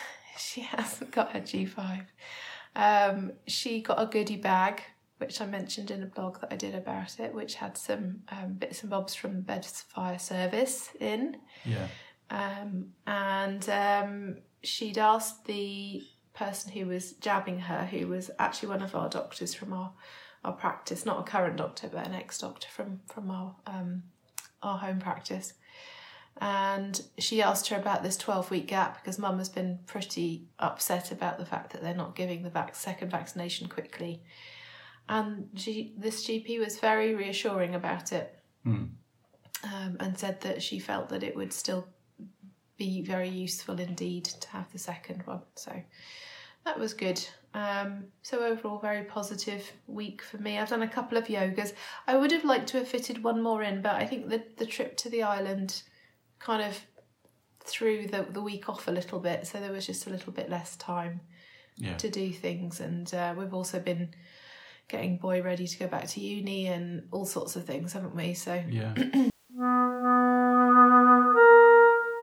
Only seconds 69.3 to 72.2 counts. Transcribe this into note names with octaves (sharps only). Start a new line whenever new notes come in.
B3
B3
A#4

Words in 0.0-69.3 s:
she hasn't got her G5. Um, she got a goodie bag which I mentioned in a blog that I did about it, which had some um, bits and bobs from Bedford Fire Service in. Yeah. Um, and um, she'd asked the person who was jabbing her, who was actually one of our doctors from our, our practice, not a current doctor, but an ex doctor from, from our, um, our home practice. And she asked her about this 12 week gap because mum has been pretty upset about the fact that they're not giving the vac- second vaccination quickly. And she, this GP was very reassuring about it um, and said that she felt that it would still be very useful indeed to have the second one. So that was good. Um, so overall, very positive week for me. I've done a couple of yogas. I would have liked to have fitted one more in, but I think the the trip to the island kind of threw the the week off a little bit. So there was just a little bit less time Yeah. to do things, and uh, we've also been getting boy ready to go back to uni and all sorts of things, haven't we? So Yeah.